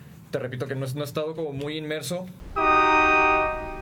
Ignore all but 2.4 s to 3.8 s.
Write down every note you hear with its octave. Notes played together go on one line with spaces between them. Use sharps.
D#4 F#4 G4 D#6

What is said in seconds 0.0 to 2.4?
te repito que no, no he estado como muy inmerso.